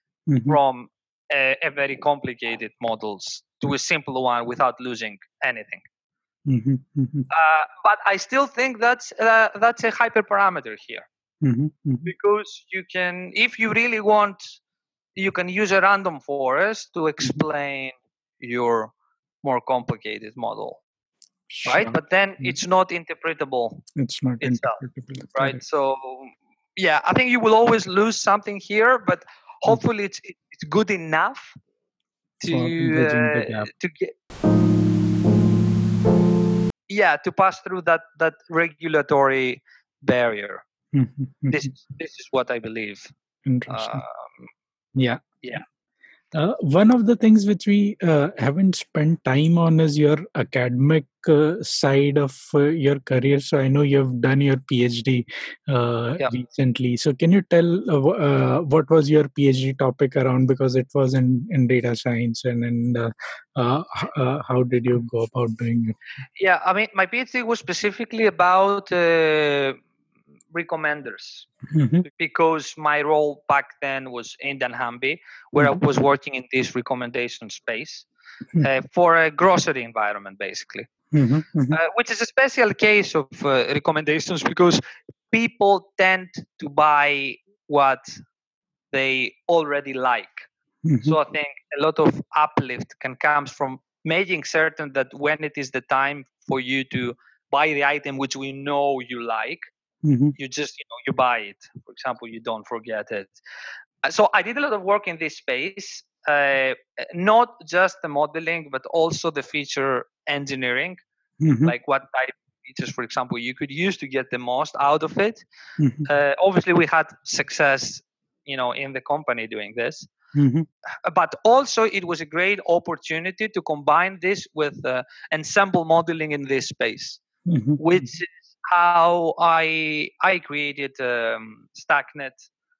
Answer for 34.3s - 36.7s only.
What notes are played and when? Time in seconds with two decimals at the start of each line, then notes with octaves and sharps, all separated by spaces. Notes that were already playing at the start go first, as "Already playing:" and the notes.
34.44 A2 F3 G#3 D#4
35.24 A2 F3 G#3
36.05 A#2 F3 G#3 A4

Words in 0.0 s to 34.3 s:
mm-hmm. from a, a, very complicated models to a simple one without losing anything. Mm-hmm, mm-hmm. Uh, but I still think that's uh, that's a hyperparameter here mm-hmm, mm-hmm, because you can, if you really want, you can use a random forest to mm-hmm. explain your more complicated model, sure. right? But then mm-hmm. it's not interpretable. It's not itself, interpretable, right? So yeah, I think you will always lose something here, but hopefully it's it's good enough to uh, to get